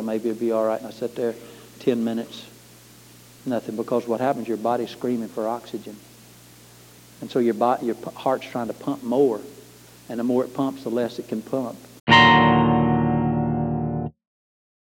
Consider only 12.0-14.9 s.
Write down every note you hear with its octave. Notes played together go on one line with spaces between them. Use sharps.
D#2 A#2 D3 F#3 A#5 C6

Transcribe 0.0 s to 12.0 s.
Maybe it'll be all right. And I sat there 10 minutes. Nothing, because what happens, your body's screaming for oxygen. And so your, body, your heart's trying to pump more. And the more it pumps, the less it can pump